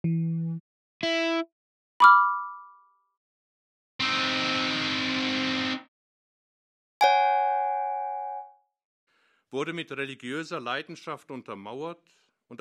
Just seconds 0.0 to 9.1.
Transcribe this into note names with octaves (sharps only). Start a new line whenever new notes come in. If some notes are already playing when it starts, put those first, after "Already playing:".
E3
E4
B5 D6 F6
C4 D#4
C#5 F#5 G#5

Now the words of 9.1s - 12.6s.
wurde mit religiöser Leidenschaft untermauert und